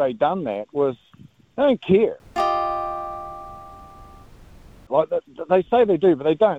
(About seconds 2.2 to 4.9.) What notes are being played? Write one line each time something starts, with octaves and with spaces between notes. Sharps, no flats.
F4 G4 D#5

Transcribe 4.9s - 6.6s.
Like they, say they do, but they don't.